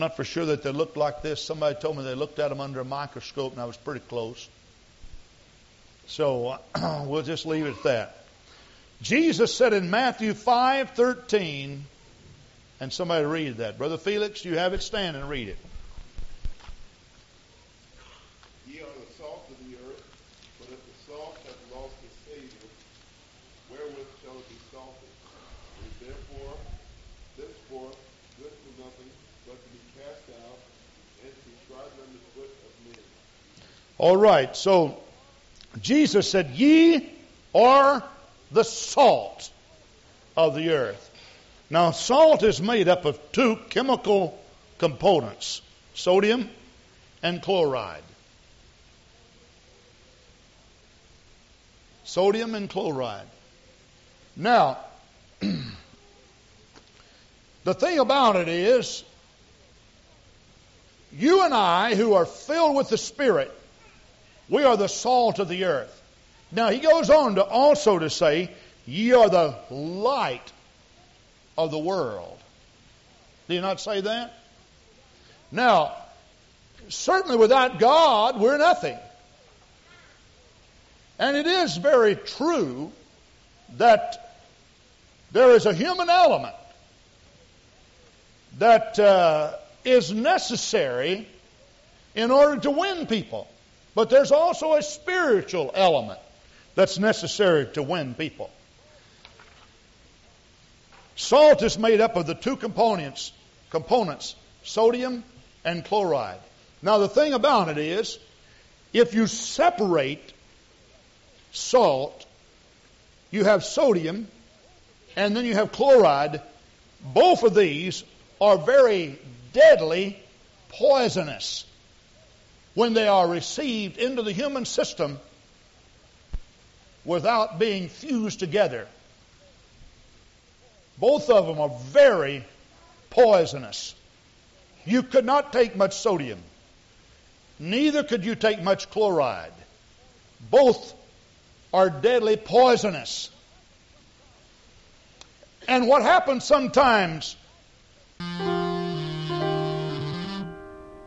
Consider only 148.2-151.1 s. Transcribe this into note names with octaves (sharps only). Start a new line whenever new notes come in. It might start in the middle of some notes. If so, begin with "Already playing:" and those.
Already playing: F3
G4
F4
D#3
F4
D#4 G4
D3
D3
F3
G3